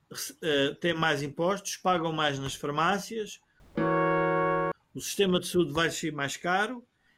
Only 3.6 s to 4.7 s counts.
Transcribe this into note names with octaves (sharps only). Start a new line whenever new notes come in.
E3 F#4 A#4 C#5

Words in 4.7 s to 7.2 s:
o sistema de saúde vai ser mais caro